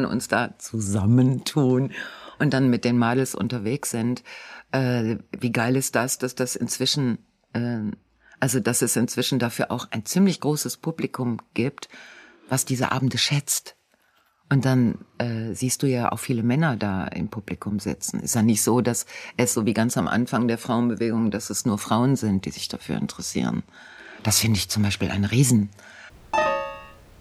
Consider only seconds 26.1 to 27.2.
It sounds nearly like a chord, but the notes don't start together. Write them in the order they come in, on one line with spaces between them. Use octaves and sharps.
A5 D#5 D#6 C#5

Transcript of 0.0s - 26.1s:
uns da zusammentun und dann mit den Mädels unterwegs sind, äh, wie geil ist das, dass das inzwischen, äh, also dass es inzwischen dafür auch ein ziemlich großes Publikum gibt, was diese Abende schätzt. Und dann äh, siehst du ja auch viele Männer da im Publikum sitzen. Ist ja nicht so, dass es so wie ganz am Anfang der Frauenbewegung, dass es nur Frauen sind, die sich dafür interessieren. Das finde ich zum Beispiel ein Riesen.